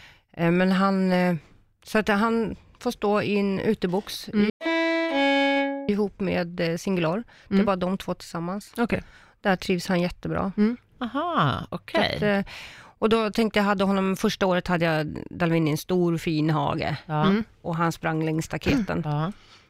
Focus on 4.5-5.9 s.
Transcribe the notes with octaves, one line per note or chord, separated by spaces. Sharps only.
E4
C#4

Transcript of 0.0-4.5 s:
Eh, Men han, eh, så att han får stå i en utebox Mm.